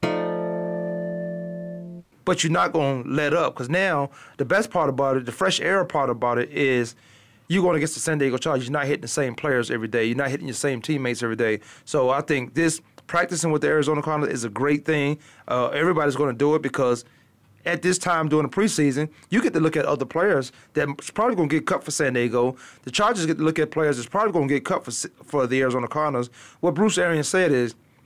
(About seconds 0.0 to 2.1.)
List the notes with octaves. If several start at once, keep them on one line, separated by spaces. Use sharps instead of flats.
F3 A3 D#4 D5